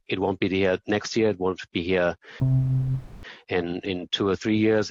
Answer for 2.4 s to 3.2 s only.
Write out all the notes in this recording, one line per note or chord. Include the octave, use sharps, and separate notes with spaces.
C3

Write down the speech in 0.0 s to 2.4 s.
It won't be here next year, it won't be here